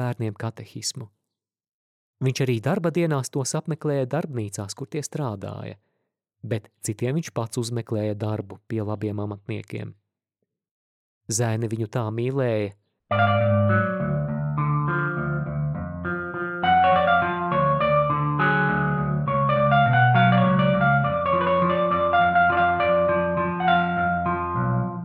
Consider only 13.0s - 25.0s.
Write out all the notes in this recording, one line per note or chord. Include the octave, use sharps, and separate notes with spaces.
G#2 D5
F5
D5
G#2
F#3
D2
D2
D3
F3
D2
D2
F2
F3
F3
F2 F#5
C#5
F2 D5
F5
F3
D2 C#5
D2 D5
D3
F#3 G#4
D2
D2
C#2 C#5
D5
C#2
F5
B2
F#5
F#3 F5
D5
C#5
C#2
D5
C#2
F5
F2 D5
C#5
F3
B4
C#5
F3
D5
F2 D5
F5
F2
F5
F3 D5
F5
F2 D5
F3
F3
F#5
F2 F5
F2
F3
B1